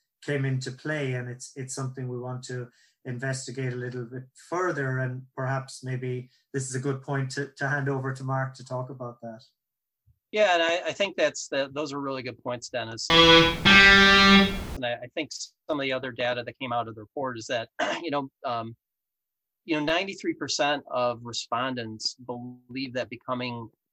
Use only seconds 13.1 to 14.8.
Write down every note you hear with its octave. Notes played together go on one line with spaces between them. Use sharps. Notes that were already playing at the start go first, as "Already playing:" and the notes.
Already playing: E3
G3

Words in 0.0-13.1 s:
came into play, and it's it's something we want to investigate a little bit further and perhaps maybe this is a good point to, to hand over to mark to talk about that. Yeah and i, I think that's the, those are really good points denis.